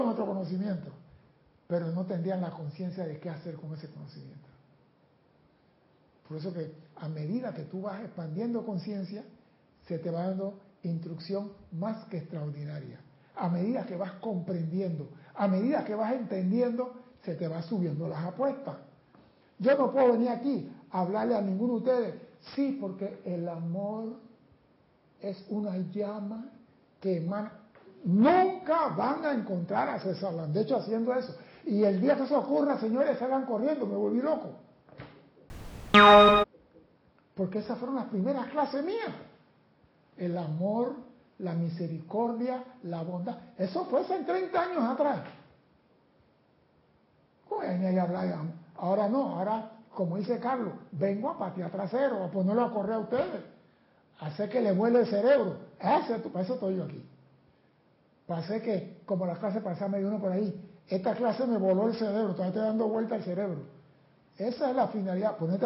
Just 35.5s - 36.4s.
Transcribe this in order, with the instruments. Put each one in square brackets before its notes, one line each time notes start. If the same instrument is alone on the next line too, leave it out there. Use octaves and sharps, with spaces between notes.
[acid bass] G#3 [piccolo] D#6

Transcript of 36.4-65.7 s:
Porque esas fueron las primeras clases mías. El amor, la misericordia, la bondad. Eso fue hace 30 años atrás. ¿Cómo hay hablar? Ahora no, ahora, como dice Carlos, vengo a patear trasero, a ponerlo a correr a ustedes, a hacer que le vuele el cerebro. Ese, para eso estoy yo aquí. Para hacer que, como la clase pasada me dio uno por ahí, esta clase me voló el cerebro, todavía estoy dando vuelta al cerebro. Esa es la finalidad, ponerte